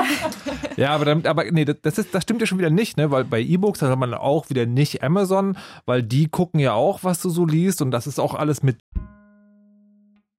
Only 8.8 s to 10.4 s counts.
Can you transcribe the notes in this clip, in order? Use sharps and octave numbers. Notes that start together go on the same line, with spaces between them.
G#3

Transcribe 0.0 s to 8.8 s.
ja, aber, dann, aber nee, das, ist, das stimmt ja schon wieder nicht, ne? Weil bei E-Books hat man auch wieder nicht Amazon, weil die gucken ja auch, was du so liest und das ist auch alles mit